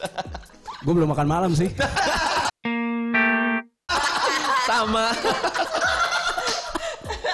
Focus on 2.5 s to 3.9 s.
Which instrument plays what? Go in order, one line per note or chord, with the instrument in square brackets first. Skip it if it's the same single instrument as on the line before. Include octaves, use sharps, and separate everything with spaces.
[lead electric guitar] A#3
[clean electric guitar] A3 G4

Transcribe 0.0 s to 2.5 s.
gue belum makan malam sih